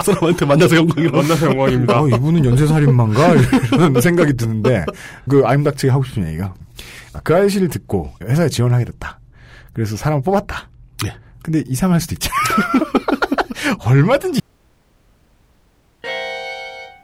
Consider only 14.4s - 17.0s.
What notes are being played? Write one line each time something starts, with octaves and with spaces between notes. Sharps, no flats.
A#4 C5 E5 F#5 G5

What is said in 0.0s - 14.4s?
사람한테 만나서 영광이라고 만나서 영광입니다. 어, 이분은 연쇄살인마인가? 이런 생각이 드는데 그 측이 하고 싶은 얘기가 그 아이씨를 듣고 회사에 지원하게 됐다. 그래서 사람을 뽑았다. 네. 근데 이상할 수도 있잖아요. 얼마든지